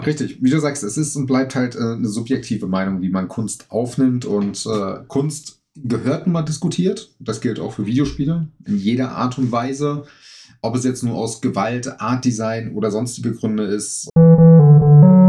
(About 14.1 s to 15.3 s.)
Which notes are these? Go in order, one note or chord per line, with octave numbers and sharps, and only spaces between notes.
E3
E3
D3
D3
F#3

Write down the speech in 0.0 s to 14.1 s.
Richtig, wie du sagst, es ist und bleibt halt äh, eine subjektive Meinung, wie man Kunst aufnimmt und äh, Kunst gehört nun mal diskutiert. Das gilt auch für Videospiele in jeder Art und Weise. Ob es jetzt nur aus Gewalt, Artdesign oder sonstige Gründe ist.